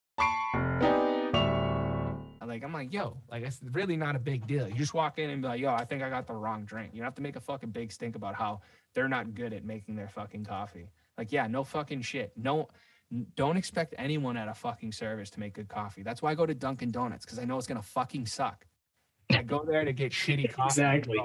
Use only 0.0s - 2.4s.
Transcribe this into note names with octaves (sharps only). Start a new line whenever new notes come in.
A5 B5 C#6 C7 D7
F1
B3 C4 D#4 G4 D5 G#5
D1 G3 E5 C#6 F7